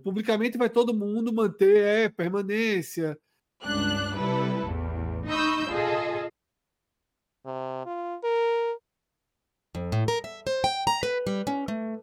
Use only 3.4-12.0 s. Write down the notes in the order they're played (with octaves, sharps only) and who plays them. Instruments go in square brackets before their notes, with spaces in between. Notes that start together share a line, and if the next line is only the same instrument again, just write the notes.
[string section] C#2 G2 D4 F#6
C3 G3 E4 A4 B4
A1 E2
D#4 D#5 B5 C#6 E6 G6
F4 G#4 A4 D#5
[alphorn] C3
F4
A#4
[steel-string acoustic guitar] F2
A2
A#4
E5
C5
G5
A#5
B4
G3
C#4
A3